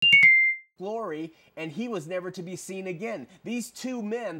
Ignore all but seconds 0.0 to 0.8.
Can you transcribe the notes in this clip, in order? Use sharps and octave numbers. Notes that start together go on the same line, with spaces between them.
F7
C#7
C7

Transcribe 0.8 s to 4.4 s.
glory, and he was never to be seen again. These two men,